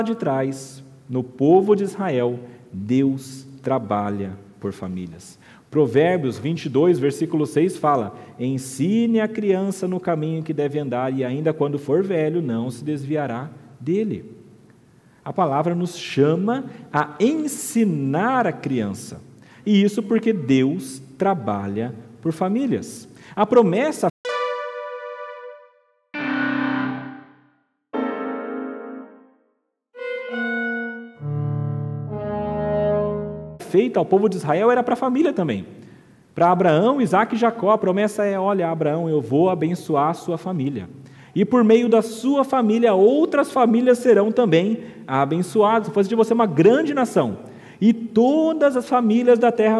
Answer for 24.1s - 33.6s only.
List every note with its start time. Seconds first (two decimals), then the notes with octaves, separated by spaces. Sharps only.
24.25 B4 D5
26.15 C3 D4
27.93 G#3 A#3 C4 C#4 D#4 A4
29.95 B4 C5
30.30 A#3 F#5
31.18 A2 D3
32.09 D#2 G#3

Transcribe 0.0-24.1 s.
de trás, no povo de Israel, Deus trabalha por famílias. Provérbios 22, versículo 6 fala: Ensine a criança no caminho que deve andar, e ainda quando for velho, não se desviará dele. A palavra nos chama a ensinar a criança. E isso porque Deus trabalha por famílias. A promessa